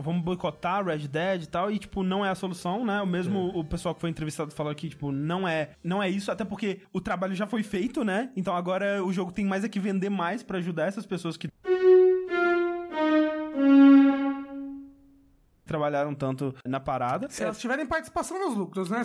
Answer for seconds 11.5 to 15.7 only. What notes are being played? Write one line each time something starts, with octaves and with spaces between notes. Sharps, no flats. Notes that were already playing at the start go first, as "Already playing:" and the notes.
F#4
F4
D#4
C#4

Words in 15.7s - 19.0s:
trabalharam tanto na parada. Se elas tiverem participação nos lucros, né?